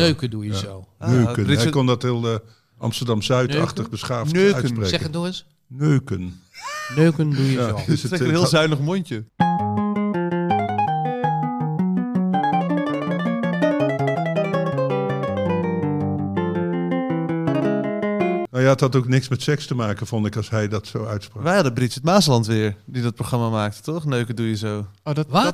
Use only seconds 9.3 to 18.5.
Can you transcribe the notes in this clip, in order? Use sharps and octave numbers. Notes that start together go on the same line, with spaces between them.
F3 G#5
G#2
G#3
G#3
F3
F3
G#2 G5
F5
G#2 F#5
G#5
D#3 G5
B3
D#3 G#5
B3
D#3
F#3
B3
F#3
D3 G5
G#5
F3 G5
C#5
D4 D5
C#5
D5
D3 C#5
D5
F3 C#5
D5
A#3 C#5
F3 C#5
D5
D4 D#5
C#5
C#3 D#5
E5
C#3 F5
E5
E3 F5
E5
G3 D#5
D5
E3 C#5
C#5
C#3
C5
G3 B4
C#3 D5
G2 C#5
C5
F3 B4
G2 A#4
D3
G2
G2
F3 A4
F3
C4
C4
E3
E3
C#3 E4
D#4
G#3 E4
G#3
G#3
F#3 F4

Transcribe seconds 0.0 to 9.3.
Neuken doe je Ja. zo. Ah, Neuken. Hij kon dat heel Amsterdam-Zuid-achtig beschaafd Neuken. uitspreken. Zeg het nog eens. Neuken. Neuken doe je Ja, zo. dus Het is een eh, heel zuinig mondje.